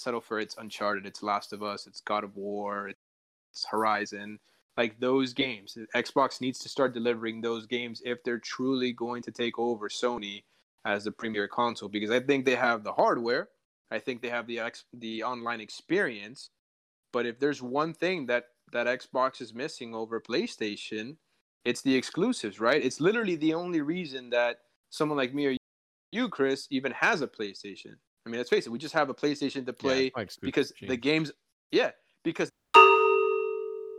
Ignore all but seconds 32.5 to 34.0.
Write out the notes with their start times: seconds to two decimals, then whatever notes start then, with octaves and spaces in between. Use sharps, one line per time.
32.74 G4 A4 A#5 D#6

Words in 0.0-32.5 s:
settle for it's Uncharted, it's Last of Us, it's God of War, it's Horizon. Like those games, Xbox needs to start delivering those games if they're truly going to take over Sony as the premier console because I think they have the hardware, I think they have the ex- the online experience, but if there's one thing that that Xbox is missing over PlayStation, it's the exclusives, right? It's literally the only reason that someone like me or you, Chris, even has a PlayStation. I mean, let's face it, we just have a PlayStation to play yeah, because the games, yeah, because